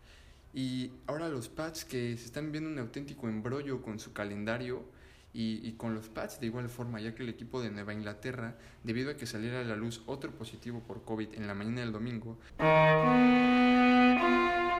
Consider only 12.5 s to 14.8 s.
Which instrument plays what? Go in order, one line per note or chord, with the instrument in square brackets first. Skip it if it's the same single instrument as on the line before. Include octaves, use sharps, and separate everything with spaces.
[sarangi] D#3
B3
F4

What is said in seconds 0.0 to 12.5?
Y ahora los Pats que se están viendo un auténtico embrollo con su calendario y, con los Pats de igual forma, ya que el equipo de Nueva Inglaterra, debido a que saliera a la luz otro positivo por COVID en la mañana del domingo,